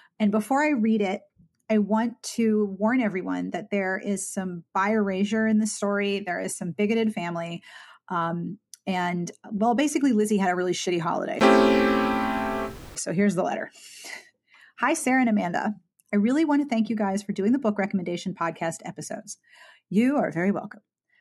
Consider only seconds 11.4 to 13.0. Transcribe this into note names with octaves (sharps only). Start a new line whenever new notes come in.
A3 C4 C#4 E4 G4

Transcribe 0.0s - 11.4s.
and before I read it, I want to warn everyone that there is some bi erasure in the story. There is some bigoted family. Um, and well, basically, Lizzie had a really shitty holiday.